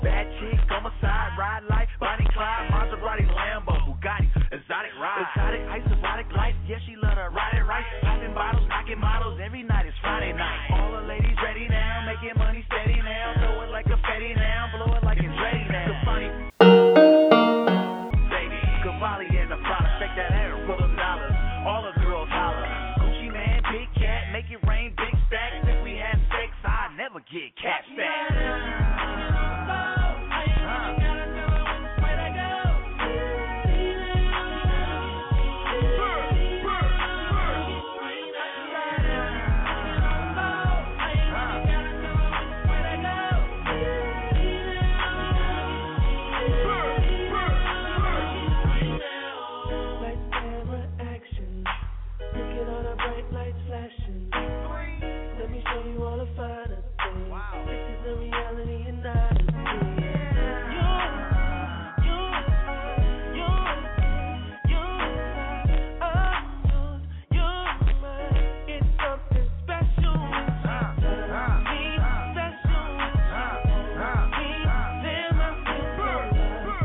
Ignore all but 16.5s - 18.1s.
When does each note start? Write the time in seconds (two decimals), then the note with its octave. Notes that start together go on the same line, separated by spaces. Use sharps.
16.61 F#3 A#4
16.96 D#4
17.31 A#3
17.67 F#3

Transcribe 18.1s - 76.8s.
baby, Cavalli and the product. Fake that hair for them dollars. All the girls holler. Gucci Mane, big cat, make it rain, big stacks. If we had sex, I'd never get cat Lights,